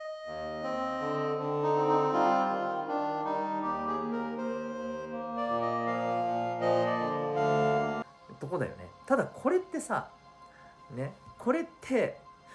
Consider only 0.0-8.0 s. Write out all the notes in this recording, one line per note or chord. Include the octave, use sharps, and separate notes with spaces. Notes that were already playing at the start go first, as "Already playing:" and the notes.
Already playing: D#5
D#2
C4
D3
D3
D#4
C4
D#4
G3 F4
D#3
D#3 D4
G3 D#4
D#2 G4
G#4
D#2
A#4
D#2 C5
D#2
A#3
D5
A#2
D#5
F3 F5
A#2
F3 D#5
D5
D3
D2 F5
A#3